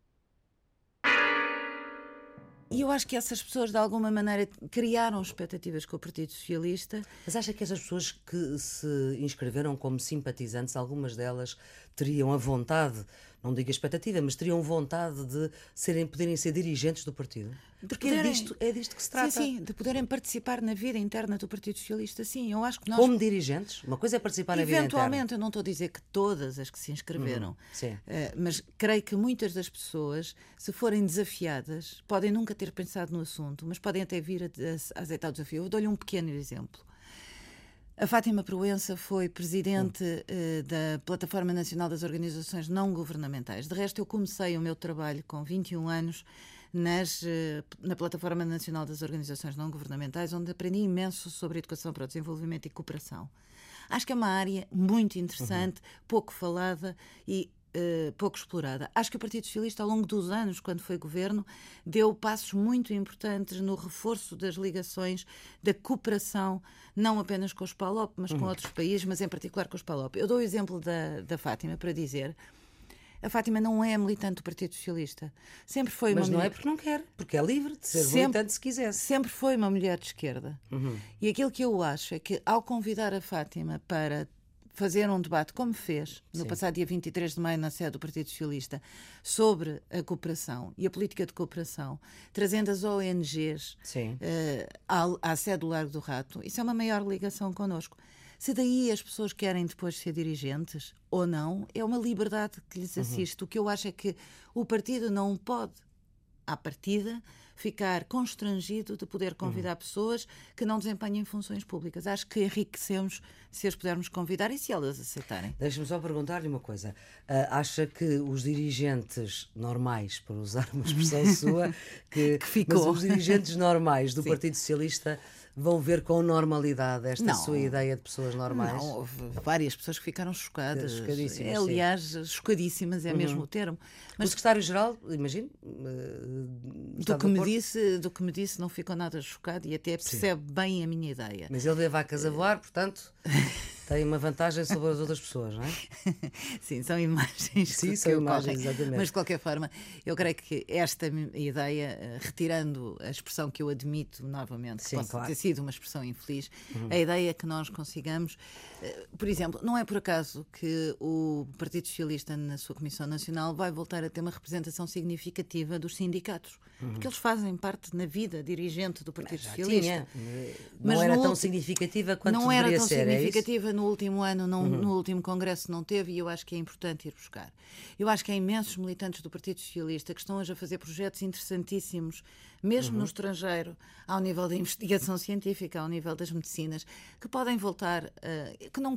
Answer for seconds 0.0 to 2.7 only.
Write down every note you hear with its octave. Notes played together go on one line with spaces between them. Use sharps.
B3 C#4 D4 G#4 A#4 B4